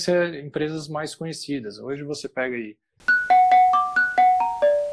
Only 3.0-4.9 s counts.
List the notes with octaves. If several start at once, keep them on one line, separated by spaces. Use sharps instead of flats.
F#6
F#5
F#5
D6
F#6
F#5
A#5
D5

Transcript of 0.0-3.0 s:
que ser empresas mais conhecidas. Hoje você pega aí